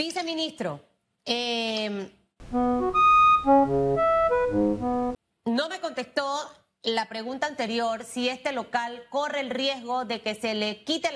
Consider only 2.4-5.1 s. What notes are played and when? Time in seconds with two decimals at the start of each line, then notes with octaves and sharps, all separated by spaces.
2.53 B3
2.80 F#4
2.95 D#6
3.46 C#4
3.66 C#3
3.97 E5
4.31 B4
4.49 G#2
4.80 B3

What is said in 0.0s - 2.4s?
Viceministro, eh,